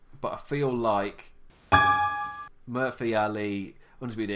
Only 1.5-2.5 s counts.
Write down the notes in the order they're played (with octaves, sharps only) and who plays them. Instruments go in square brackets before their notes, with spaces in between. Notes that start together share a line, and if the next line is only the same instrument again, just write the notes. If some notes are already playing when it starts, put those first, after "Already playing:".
[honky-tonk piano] G#5 D6 G#6